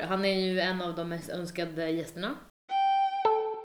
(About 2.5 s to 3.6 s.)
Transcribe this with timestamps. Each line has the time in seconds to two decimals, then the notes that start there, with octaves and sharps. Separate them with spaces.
2.69 G5
3.25 A4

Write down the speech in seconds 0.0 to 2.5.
Han är ju en av de mest önskade gästerna.